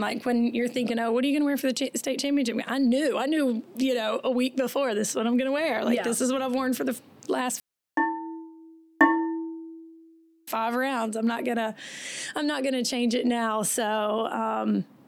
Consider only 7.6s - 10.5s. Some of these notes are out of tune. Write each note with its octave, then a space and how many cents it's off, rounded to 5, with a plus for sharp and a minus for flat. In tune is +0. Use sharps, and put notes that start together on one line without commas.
E4 -25
E4 -15